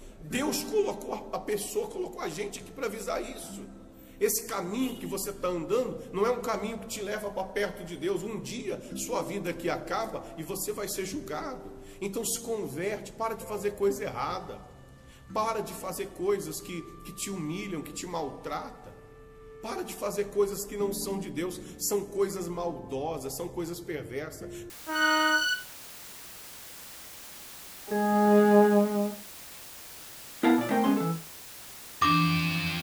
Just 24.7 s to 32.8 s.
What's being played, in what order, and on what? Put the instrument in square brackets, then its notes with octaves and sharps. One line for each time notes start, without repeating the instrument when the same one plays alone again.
[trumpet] D#4 [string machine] F#6
[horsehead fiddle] G#3 [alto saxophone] G#4
[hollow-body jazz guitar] B3 E4 A#4 F5 F#5 A5
A#2 D5
A3 C4 A#4 G5
G#3 B3 C#4 C6
E3 A4
[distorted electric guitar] F2 C5 [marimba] E3 D4 A#6 [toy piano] D6